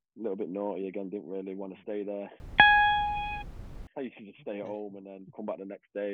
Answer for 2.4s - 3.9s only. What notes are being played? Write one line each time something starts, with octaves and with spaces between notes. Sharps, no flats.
G#5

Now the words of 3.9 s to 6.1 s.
I used to just stay at home and then come back the next day.